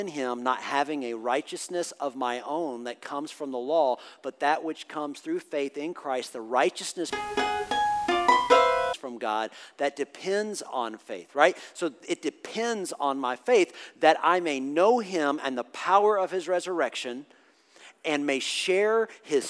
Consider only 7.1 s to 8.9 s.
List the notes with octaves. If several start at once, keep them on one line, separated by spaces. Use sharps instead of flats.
G#4
G#4 F#5
G#5
F4 D5
B5 C6
B4 C5 E5 F5